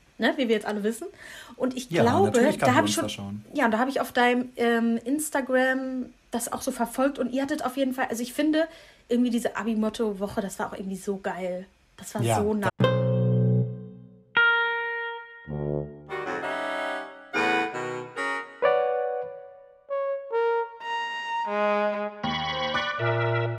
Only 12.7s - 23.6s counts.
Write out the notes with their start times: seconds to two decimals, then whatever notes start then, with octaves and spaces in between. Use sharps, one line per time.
12.80 B1 C5
14.37 A#4
15.47 D2
16.09 D#3 G3 F#4
16.25 F2 G#2 F#3
16.43 G3 C#4 D#4 G4 E5 F#5
17.34 E2 A2 C#3 B4 F#5
17.74 B2 D#3
18.16 C#4 F#4 G#4 A#4
18.62 B4 C#5 D5 F#5
19.90 C#5
20.32 A#4
20.82 A#5
21.48 G#3
22.23 D#2 B5 C#6
22.53 C5
22.74 D5 D6 F#6 A6
22.99 A#2 A#4 E5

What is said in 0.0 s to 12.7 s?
Ne, wie wir jetzt alle wissen. Und ich Ja, glaube, da habe ich schon, da schon. Ja, da habe ich auf deinem ähm, Instagram das auch so verfolgt und ihr hattet auf jeden Fall, also ich finde, irgendwie diese Abi-Motto-Woche, das war auch irgendwie so geil. Das war Ja, so nice.